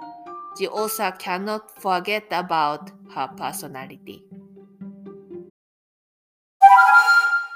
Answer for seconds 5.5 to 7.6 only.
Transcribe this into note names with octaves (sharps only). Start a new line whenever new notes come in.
G5
B5
F6
G#5
F6